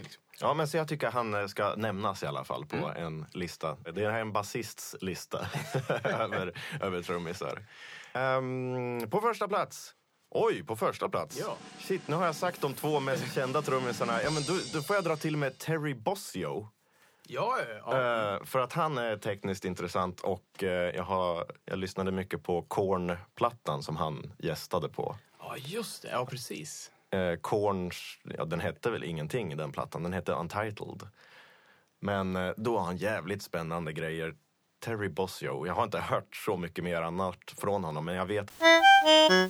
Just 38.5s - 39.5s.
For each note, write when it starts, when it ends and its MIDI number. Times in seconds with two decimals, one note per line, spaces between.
38.63 38.76 64
38.82 38.98 79
39.04 39.25 63
39.29 39.43 54